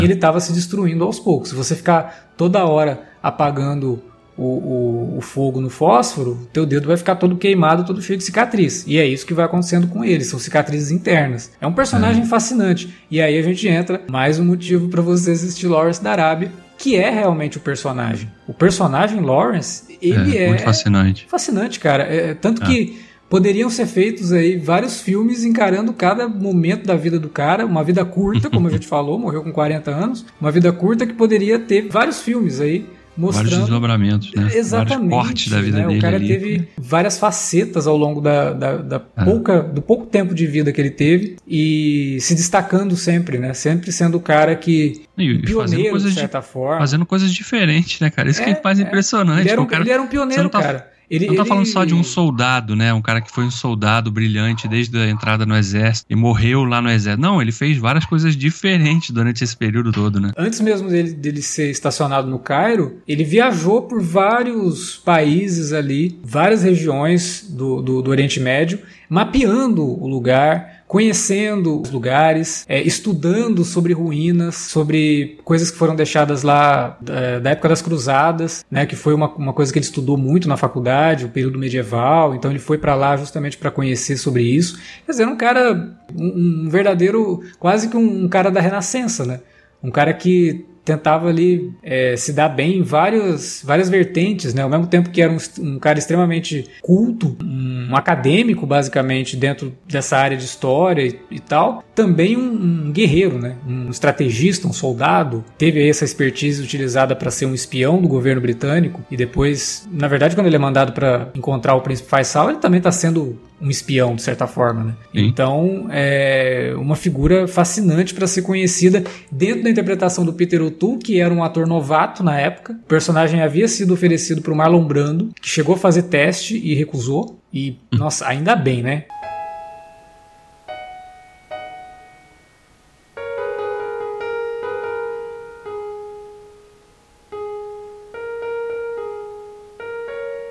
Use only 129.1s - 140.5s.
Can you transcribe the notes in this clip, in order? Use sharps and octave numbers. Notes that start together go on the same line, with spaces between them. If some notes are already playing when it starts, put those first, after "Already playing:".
Already playing: G#5
E5 G#5
D#5 F#5
D#5 F#5
A#4 C#5
G#4 B4
G#4 B4
A#4
G#4
A#4
G#4 B4
A#4
G#4
G#4
A#4
A#4
A#4
G#4
A#4
A#4 C#5